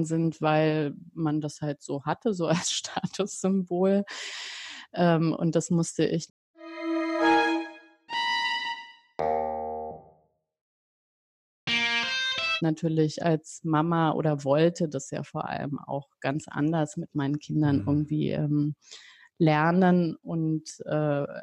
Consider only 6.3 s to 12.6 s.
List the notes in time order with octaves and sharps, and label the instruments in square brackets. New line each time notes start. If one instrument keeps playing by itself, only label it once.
[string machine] E4 D#5 C7
[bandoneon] A#4 [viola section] G#5
[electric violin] A#5 B5
[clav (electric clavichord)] D#2
[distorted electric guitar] A#3
C5
E5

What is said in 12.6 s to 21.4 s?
natürlich als Mama oder wollte das ja vor allem auch ganz anders mit meinen Kindern mhm. irgendwie ähm, lernen und äh,